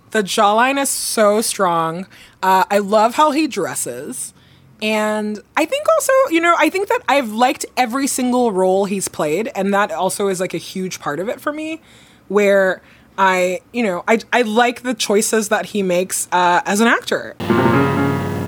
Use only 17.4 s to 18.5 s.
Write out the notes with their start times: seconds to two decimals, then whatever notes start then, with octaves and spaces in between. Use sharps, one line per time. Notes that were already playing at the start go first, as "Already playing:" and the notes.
Already playing: G2 F3 A#3
17.50 A#2
17.58 C3
17.65 A#2
17.73 C#3
17.97 C#3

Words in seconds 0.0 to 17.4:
The jawline is so strong. Uh, I love how he dresses. And I think also, you know, I think that I've liked every single role he's played, and that also is like a huge part of it for me, where I, you know, I, I like the choices that he makes uh, as an actor,